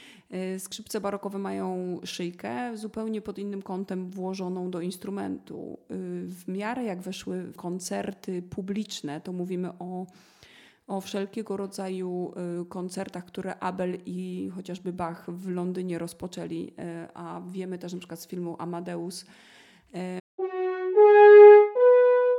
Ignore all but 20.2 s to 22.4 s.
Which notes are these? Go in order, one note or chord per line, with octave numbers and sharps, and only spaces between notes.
F#4
G#4
B4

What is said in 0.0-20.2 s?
Y, skrzypce barokowe mają szyjkę zupełnie pod innym kątem włożoną do instrumentu. Y, w miarę jak weszły koncerty publiczne, to mówimy o, o wszelkiego rodzaju y, koncertach, które Abel i chociażby Bach w Londynie rozpoczęli, a wiemy też na przykład z filmu Amadeus,